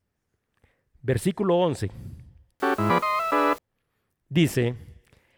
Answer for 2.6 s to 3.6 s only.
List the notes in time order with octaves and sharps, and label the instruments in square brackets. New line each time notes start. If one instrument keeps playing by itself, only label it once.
[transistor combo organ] C#4 F#4 G4 A4
G#2 E4
F3 B3 G#4 D5 B5
D#5 C6
E5
D4 G#4 B4 E5